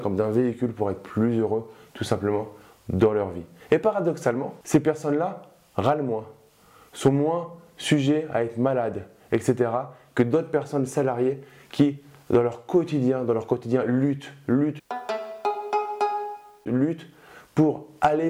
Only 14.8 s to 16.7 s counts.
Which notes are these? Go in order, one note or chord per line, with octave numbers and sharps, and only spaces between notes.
B3
A3
G#4
G#4
G#4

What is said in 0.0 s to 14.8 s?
comme d'un véhicule pour être plus heureux tout simplement dans leur vie. Et paradoxalement, ces personnes-là râlent moins, sont moins sujets à être malades, etc., que d'autres personnes salariées qui, dans leur quotidien, dans leur quotidien, luttent, luttent,